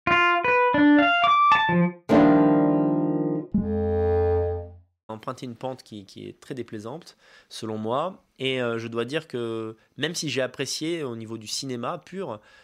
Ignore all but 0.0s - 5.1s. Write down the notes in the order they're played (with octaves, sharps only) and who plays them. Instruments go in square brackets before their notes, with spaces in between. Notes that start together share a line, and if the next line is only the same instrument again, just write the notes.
[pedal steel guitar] F4
B4
D4
F5
D6
A5
F3
[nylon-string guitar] D#3 F3 G3 A#3 D4 E4
[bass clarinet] F2 [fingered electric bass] G#3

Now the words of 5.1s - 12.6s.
emprunté une pente qui, qui est très déplaisante, selon moi. Et euh, je dois dire que même si j'ai apprécié au niveau du cinéma pur,